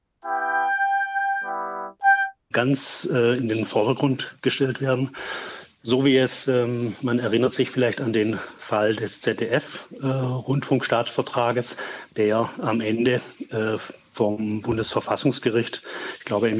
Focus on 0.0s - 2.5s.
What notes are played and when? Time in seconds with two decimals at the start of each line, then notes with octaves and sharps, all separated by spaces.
0.23 B3 E4 G4 G5
1.43 G3 B3 E4 G4
2.03 G5